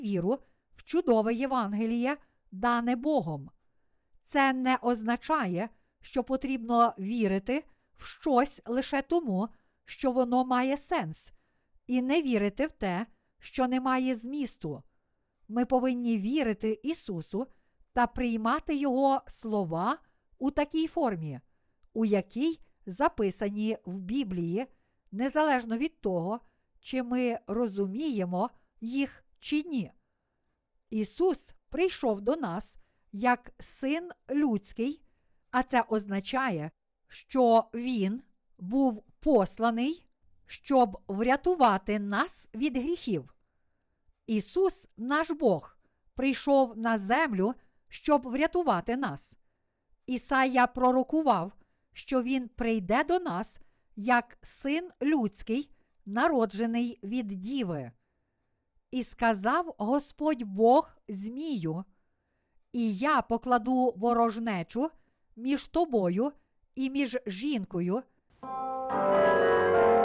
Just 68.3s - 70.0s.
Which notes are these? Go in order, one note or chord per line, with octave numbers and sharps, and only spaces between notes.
C4
D3 G3 B3 C4
F#2 E4 G#4 B5
F#4 E5 B5
F#2 C5
A3 C4 F4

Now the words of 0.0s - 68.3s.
віру в чудове Євангеліє, дане Богом. Це не означає, що потрібно вірити в щось лише тому, що воно має сенс, і не вірити в те, що не має змісту. Ми повинні вірити Ісусу та приймати Його слова у такій формі, у якій записані в Біблії, незалежно від того, чи ми розуміємо їх чи ні. Ісус прийшов до нас як син людський, а це означає, що Він був посланий, щоб врятувати нас від гріхів. Ісус, наш Бог, прийшов на землю, щоб врятувати нас. Ісая пророкував, що Він прийде до нас як син людський, народжений від діви. І сказав Господь Бог Змію, і я покладу ворожнечу між тобою і між жінкою,